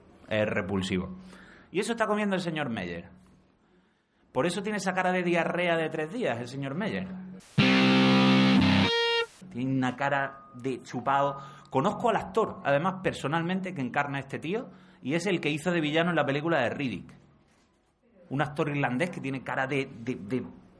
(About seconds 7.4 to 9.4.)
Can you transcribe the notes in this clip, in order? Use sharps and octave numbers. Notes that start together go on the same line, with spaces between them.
G3 C4
G2 C4
A#4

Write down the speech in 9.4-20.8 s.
Tiene una cara de chupado. Conozco al actor, además personalmente, que encarna a este tío, y es el que hizo de villano en la película de Riddick. Un actor irlandés que tiene cara de, de,